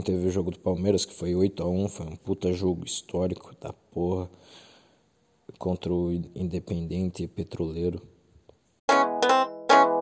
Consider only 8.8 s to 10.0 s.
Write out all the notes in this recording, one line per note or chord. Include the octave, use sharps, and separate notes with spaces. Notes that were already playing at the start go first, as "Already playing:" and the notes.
E3 G#3 B3 C#4
B3
C4
E3 G#3 B3 C#4